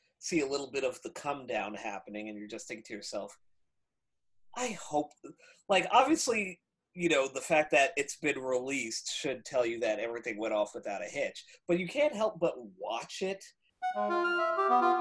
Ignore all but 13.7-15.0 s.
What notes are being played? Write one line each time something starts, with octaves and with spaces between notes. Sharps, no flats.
F#5
G#3
F4
F6
E5
G4
B3
F4